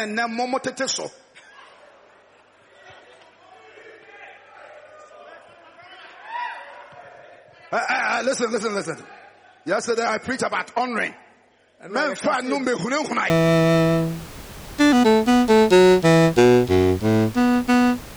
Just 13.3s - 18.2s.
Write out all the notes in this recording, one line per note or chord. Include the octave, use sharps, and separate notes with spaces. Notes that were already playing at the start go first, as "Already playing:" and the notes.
Already playing: E3
D4
B3
A3
B3
A3
F#3
E3
B2
F#2
A2
B3
B3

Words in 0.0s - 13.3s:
nnɛ mmɔmɔ tete so. Uh, uh, uh, listen, listen, listen. Yesterday I preached about honoring. ɛno na Memfa yɛka no sɛ- mbɛhunahuna